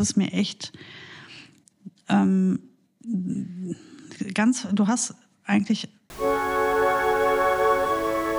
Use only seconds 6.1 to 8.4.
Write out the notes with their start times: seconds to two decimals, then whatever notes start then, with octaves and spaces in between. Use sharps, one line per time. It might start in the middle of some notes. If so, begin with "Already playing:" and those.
6.18 C#4 F#4 A4 C#5 C#6
7.87 E4 A4 C#5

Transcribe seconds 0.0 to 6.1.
ist mir echt ähm, ganz, du hast eigentlich